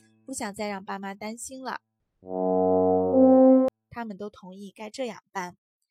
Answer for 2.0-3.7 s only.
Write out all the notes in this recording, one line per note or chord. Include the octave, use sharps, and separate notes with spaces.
F#2
C4